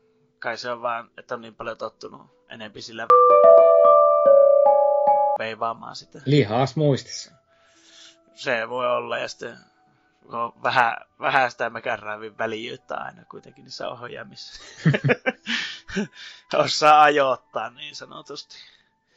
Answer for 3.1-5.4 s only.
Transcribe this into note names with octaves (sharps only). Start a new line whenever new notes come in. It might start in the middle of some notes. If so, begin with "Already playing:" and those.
Already playing: B4 D6
D5
E5
D5
D6
C#5
G#5
G#5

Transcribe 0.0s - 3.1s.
kai se on vaan, että on niin paljon tottunut enempi sillä